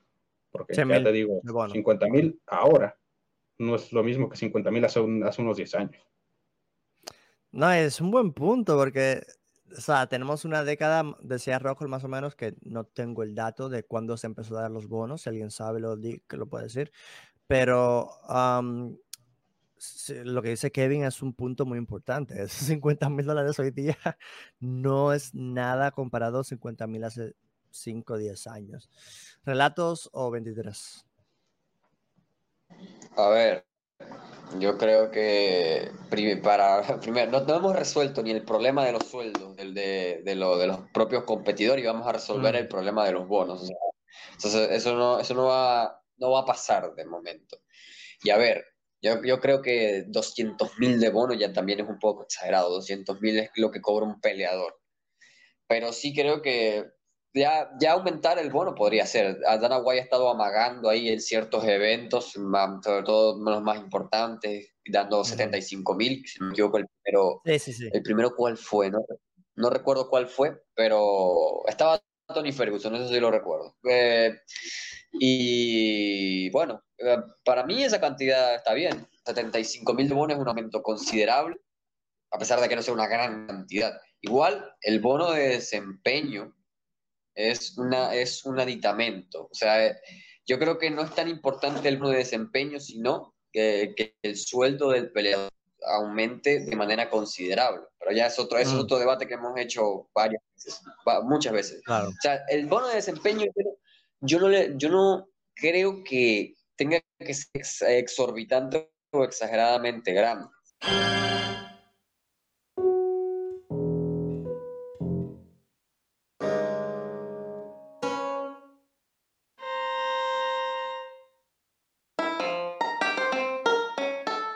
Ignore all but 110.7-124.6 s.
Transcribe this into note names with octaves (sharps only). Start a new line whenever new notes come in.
A1 G3 F5 G6 G#6
F#4
E1
B4
F1
G2 D3 G#3 C#4 D#4
C#4 B4
C5 A#5
E4
F3
A#5
G4
C5
C4
A#4
C#4
A4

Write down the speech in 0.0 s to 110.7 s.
Porque ya te digo, 50 mil ahora no es lo mismo que 50 mil hace, hace unos 10 años. No, es un buen punto porque, o sea, tenemos una década, decía Rojo más o menos, que no tengo el dato de cuándo se empezó a dar los bonos, si alguien sabe lo que lo puede decir, pero lo que dice Kevin es un punto muy importante. Esos 50 mil dólares hoy día no es nada comparado a 50 mil hace 5 o 10 años. ¿Relatos o 23? A ver, yo creo que para primero no, hemos resuelto ni el problema de los sueldos el de, de, lo, de los propios competidores y vamos a resolver mm. el problema de los bonos. entonces, eso no, eso no va no va a pasar de momento. Y a ver, yo, yo creo que 200 mil de bono ya también es un poco exagerado, 200 mil es lo que cobra un peleador. Pero sí creo que ya, ya aumentar el bono podría ser. Dana White ha estado amagando ahí en ciertos eventos, sobre todo los más importantes, dando 75 mil, si no me equivoco, el primero, el primero cuál fue, ¿no? no recuerdo cuál fue, pero estaba Tony Ferguson, eso sí lo recuerdo. Eh, y bueno, para mí esa cantidad está bien. 75 mil de bono es un aumento considerable, a pesar de que no sea una gran cantidad. Igual, el bono de desempeño es, una, es un aditamento. O sea, yo creo que no es tan importante el bono de desempeño, sino que el sueldo del peleador aumente de manera considerable. Pero ya es otro, es mm. otro debate que hemos hecho varias veces, muchas veces. O sea, el bono de desempeño, yo no, le, yo no creo que tenga que ser exorbitante o exageradamente grande,